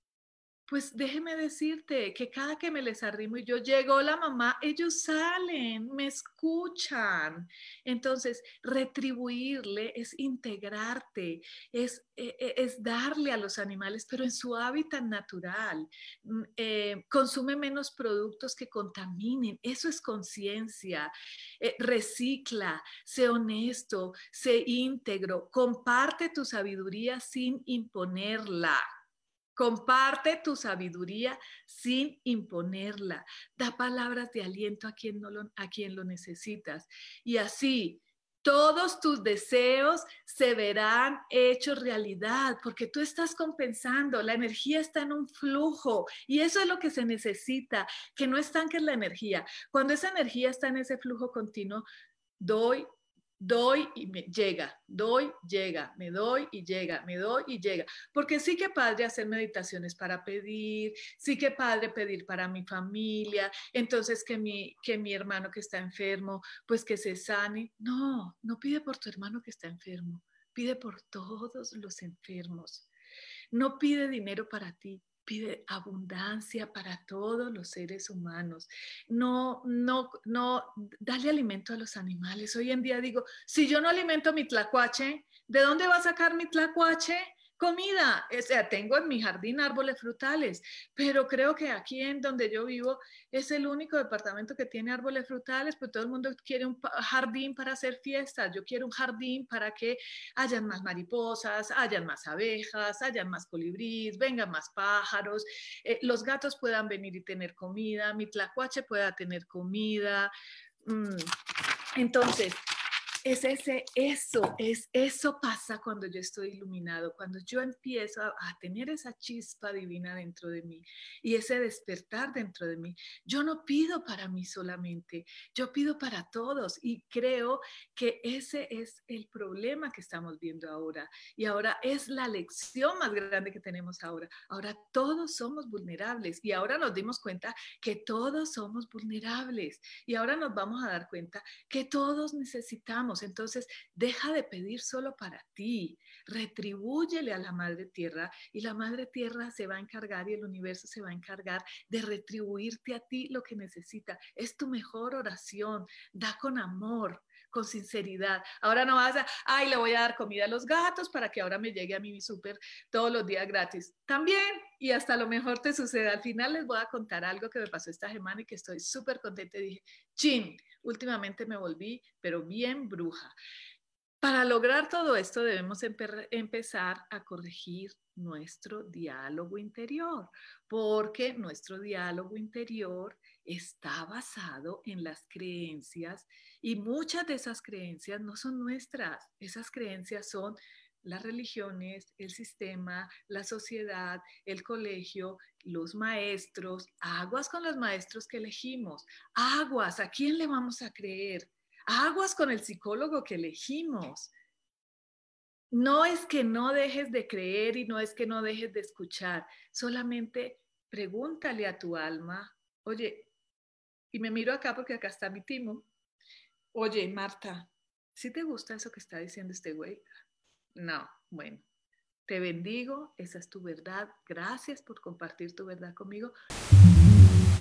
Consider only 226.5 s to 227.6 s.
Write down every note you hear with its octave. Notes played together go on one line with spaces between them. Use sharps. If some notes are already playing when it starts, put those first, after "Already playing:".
G2
F3
E2
G#2
F#2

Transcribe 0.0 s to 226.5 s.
pues déjeme decirte que cada que me les arrimo y yo llego la mamá, ellos salen, me escuchan. Entonces, retribuirle es integrarte, es, e, e, es darle a los animales, pero en su hábitat natural. Mm, eh, consume menos productos que contaminen, eso es conciencia. Eh, recicla, sé honesto, sé íntegro, comparte tu sabiduría sin imponerla. Comparte tu sabiduría sin imponerla. Da palabras de aliento a quien, no lo, a lo necesitas. Y así todos tus deseos se verán hechos realidad porque tú estás compensando, la energía está en un flujo y eso es lo que se necesita, que no estanques la energía. Cuando esa energía está en ese flujo continuo, doy, doy y me llega, doy, llega, me doy y llega, me doy y llega. Porque sí que padre hacer meditaciones para pedir, sí que padre pedir para mi familia, entonces que mi, que mi hermano que está enfermo, pues que se sane. No, no pide por tu hermano que está enfermo, pide por todos los enfermos. No pide dinero para ti, pide abundancia para todos los seres humanos. No, no, no, dale alimento a los animales. Hoy en día digo, si yo no alimento mi tlacuache, ¿de dónde va a sacar mi tlacuache? Comida. O sea, tengo en mi jardín árboles frutales, pero creo que aquí en donde yo vivo es el único departamento que tiene árboles frutales, pues todo el mundo quiere un jardín para hacer fiestas. Yo quiero un jardín para que hayan más mariposas, hayan más abejas, hayan más colibríes, vengan más pájaros, eh, los gatos puedan venir y tener comida, mi tlacuache pueda tener comida. Mm. Entonces, es ese, eso, es, eso pasa cuando yo estoy iluminado, cuando yo empiezo a, tener esa chispa divina dentro de mí y ese despertar dentro de mí. Yo no pido para mí solamente, yo pido para todos y creo que ese es el problema que estamos viendo ahora y ahora es la lección más grande que tenemos ahora. Ahora todos somos vulnerables y ahora nos dimos cuenta que todos somos vulnerables y ahora nos vamos a dar cuenta que todos necesitamos entonces, deja de pedir solo para ti, retribúyele a la Madre Tierra y la Madre Tierra se va a encargar y el universo se va a encargar de retribuirte a ti lo que necesita. Es tu mejor oración, da con amor, con sinceridad. Ahora no vas a, ay, le voy a dar comida a los gatos para que ahora me llegue a mí mi súper todos los días gratis. También, y hasta lo mejor te sucede. Al final les voy a contar algo que me pasó esta semana y que estoy súper contenta. dije, chin, últimamente me volví, pero bien bruja. Para lograr todo esto debemos empezar a corregir nuestro diálogo interior, porque nuestro diálogo interior está basado en las creencias y muchas de esas creencias no son nuestras, esas creencias son las religiones, el sistema, la sociedad, el colegio, los maestros, aguas con los maestros que elegimos, aguas, ¿a quién le vamos a creer? Aguas con el psicólogo que elegimos. No es que no dejes de creer y no es que no dejes de escuchar, solamente pregúntale a tu alma, oye, y me miro acá porque acá está mi timo, oye, Marta, ¿sí te gusta eso que está diciendo este güey? No, bueno, te bendigo, esa es tu verdad, gracias por compartir tu verdad conmigo,